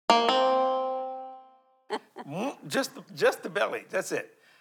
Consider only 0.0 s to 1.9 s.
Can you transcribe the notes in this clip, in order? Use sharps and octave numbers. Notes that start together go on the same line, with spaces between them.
A#3
C4